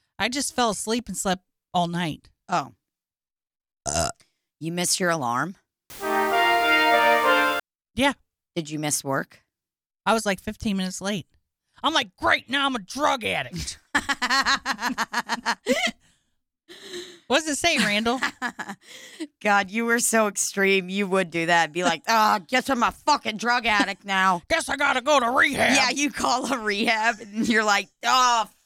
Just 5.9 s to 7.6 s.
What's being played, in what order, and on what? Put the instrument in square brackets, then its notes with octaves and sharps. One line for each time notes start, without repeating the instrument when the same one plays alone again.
[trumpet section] A3 D#4 G4
F4 A#4 F5
D#4 A#4 F5
A#3 D#4 A#4 D5
D4 A4 C5 F5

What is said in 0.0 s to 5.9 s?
I just fell asleep and slept all night. Oh. You missed your alarm?